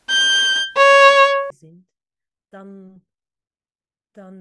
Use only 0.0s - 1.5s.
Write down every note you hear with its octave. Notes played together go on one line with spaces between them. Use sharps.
G6
C#5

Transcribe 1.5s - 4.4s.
sind, dann, dann